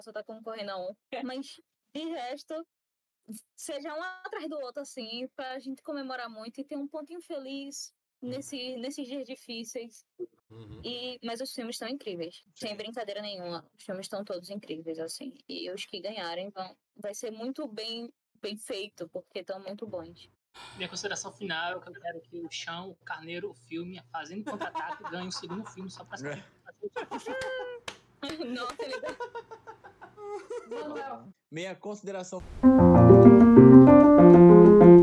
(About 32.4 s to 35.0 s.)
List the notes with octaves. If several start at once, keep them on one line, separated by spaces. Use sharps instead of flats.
C4
F2
A#2
G3
A#3
A#3
C3
C4
D4
D4
F3
F3
G#3
G#3
F3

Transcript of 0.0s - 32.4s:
só tá concorrendo a um. Mas, de resto, seja um atrás do outro, assim, pra gente comemorar muito e ter um pontinho feliz nesse, nesses dias difíceis. Uhum. E, mas os filmes estão incríveis, sem brincadeira nenhuma. Os filmes estão todos incríveis, assim. E os que ganharem vão, vai ser muito bem, bem feito, porque estão muito bons. Minha consideração final é que eu quero que o Chão, o Carneiro, o filme, a Fazenda Contra-Ataque ganhe o segundo filme só pra ser. Nossa, ele Minha consideração